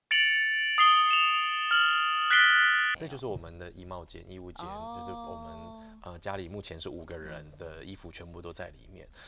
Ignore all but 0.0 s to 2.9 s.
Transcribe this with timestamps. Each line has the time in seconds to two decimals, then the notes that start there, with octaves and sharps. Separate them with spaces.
0.11 A6 C#7 D7 F7 F#7
0.78 D#6 C7 G7
1.11 E7 F7
1.71 F6 F#7
2.30 F#6 A6 B6 C7 D7 G7